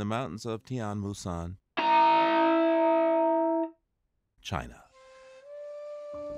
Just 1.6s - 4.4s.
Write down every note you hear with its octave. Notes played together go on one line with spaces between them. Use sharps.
E4 A#5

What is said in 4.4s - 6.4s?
China. To